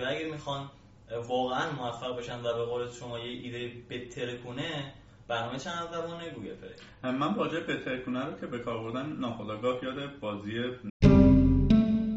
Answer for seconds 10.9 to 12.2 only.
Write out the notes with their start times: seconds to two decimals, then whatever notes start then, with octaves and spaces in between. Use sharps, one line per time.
11.02 F1 C#3 G3 C4
11.70 A3